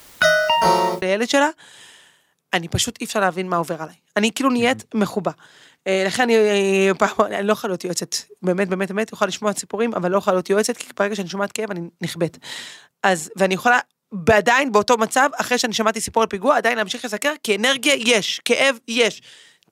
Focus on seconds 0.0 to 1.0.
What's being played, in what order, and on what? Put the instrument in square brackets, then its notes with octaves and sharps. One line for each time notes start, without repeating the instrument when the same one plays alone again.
[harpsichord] D#5 E5 D#6 [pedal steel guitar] F#6
[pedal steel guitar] A#5
[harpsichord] F3 F#3 A3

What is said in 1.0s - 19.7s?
הילד שלה, אני פשוט אי אפשר להבין מה עובר עליי. אני כאילו נהיית מחובה. אה, לכן אני אה, פעם, אני לא יכולה להיות יועצת, באמת באמת באמת, יכולה לשמוע סיפורים, אבל לא יכולה להיות יועצת, כי ברגע שאני שומעת כאב אני נכבאת. אז, ואני יכולה עדיין באותו מצב, אחרי שאני שמעתי סיפור על פיגוע, עדיין להמשיך לסקר, כי אנרגיה יש, כאב יש.